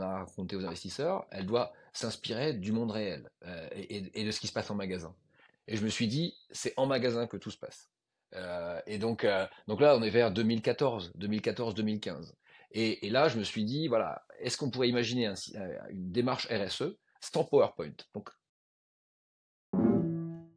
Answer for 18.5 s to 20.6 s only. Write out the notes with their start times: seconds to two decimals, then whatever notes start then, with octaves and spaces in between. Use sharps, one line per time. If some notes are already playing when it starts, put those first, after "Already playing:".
19.73 F#2
19.78 A2
19.84 A#2
19.89 G3
19.94 E3